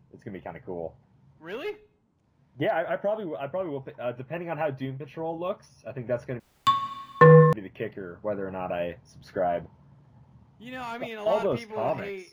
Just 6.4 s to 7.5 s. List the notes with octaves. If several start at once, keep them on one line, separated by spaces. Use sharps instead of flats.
C#6
D#3